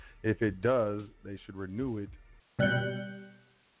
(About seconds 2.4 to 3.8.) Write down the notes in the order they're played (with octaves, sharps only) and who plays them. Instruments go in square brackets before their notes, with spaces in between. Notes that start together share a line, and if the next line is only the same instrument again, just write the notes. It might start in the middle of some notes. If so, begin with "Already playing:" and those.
[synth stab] B2 G3 F#6 G6 C#7